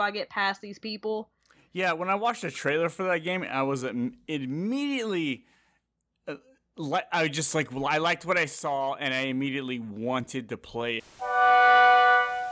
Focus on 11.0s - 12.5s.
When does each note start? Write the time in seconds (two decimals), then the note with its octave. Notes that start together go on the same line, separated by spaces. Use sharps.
11.22 B4 D5 F#5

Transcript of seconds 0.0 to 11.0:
I get past these people? Yeah, when I watched the trailer for that game, I was immediately. Uh, li- I just like I liked what I saw, and I immediately wanted to play